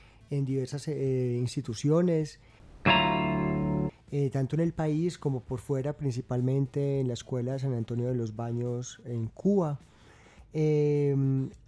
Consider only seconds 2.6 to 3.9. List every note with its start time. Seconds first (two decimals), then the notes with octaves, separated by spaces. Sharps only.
2.86 D2 F#3 E4 F4 A#5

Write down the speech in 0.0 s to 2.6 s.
en diversas eh, instituciones,